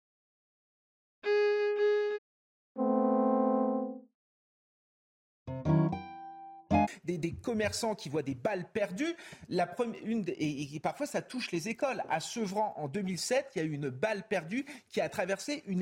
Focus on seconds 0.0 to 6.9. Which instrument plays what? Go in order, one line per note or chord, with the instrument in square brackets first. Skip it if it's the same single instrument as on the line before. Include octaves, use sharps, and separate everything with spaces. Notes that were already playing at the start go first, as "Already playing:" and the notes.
[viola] G#4
G#4
[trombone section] A3 B3 C4
[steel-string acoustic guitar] C3
D#3 F#3 C#4 E4
G5
G#3 D4 F5 G#5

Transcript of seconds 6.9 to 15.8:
des, commerçants qui voient des balles perdues, la première, une, et, parfois ça touche les écoles. À Sevran, en 2007, il y a eu une balle perdue qui a traversé une